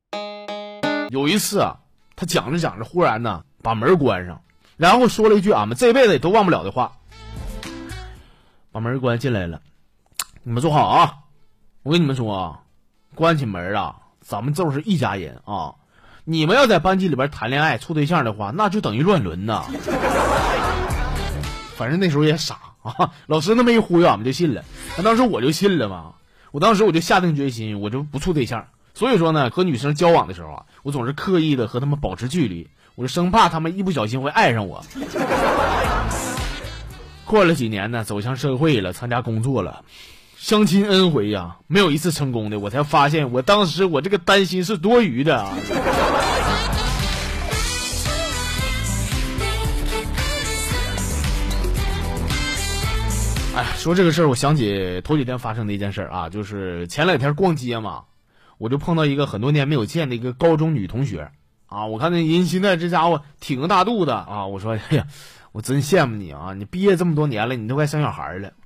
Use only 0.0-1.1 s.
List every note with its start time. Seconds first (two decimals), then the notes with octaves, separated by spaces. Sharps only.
0.13 G#3
0.48 G#3
0.83 G#3 D4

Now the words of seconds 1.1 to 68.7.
有一次啊，他讲着讲着，忽然呢把门关上，然后说了一句俺们这辈子也都忘不了的话。把门关进来了，你们坐好啊！我跟你们说啊，关起门啊，咱们就是一家人啊。你们要在班级里边谈恋爱处对象的话，那就等于乱伦呐。反正那时候也傻。啊！老师那么一忽悠，俺们就信了。那当时我就信了嘛。我当时我就下定决心，我就不处对象。所以说呢，和女生交往的时候啊，我总是刻意的和她们保持距离，我就生怕她们一不小心会爱上我。过了几年呢，走向社会了，参加工作了，相亲 N 回呀，没有一次成功的。我才发现，我当时我这个担心是多余的啊。哎，说这个事儿，我想起头几天发生的一件事啊，就是前两天逛街嘛，我就碰到一个很多年没有见的一个高中女同学啊，我看那人现在这家伙挺个大肚子啊，我说哎呀，我真羡慕你啊，你毕业这么多年了，你都快生小孩了，